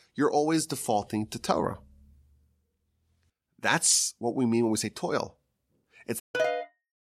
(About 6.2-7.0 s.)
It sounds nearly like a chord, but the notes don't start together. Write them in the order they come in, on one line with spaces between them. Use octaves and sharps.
B4 D#5 F5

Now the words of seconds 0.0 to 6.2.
you're always defaulting to Torah. That's what we mean when we say toil. It's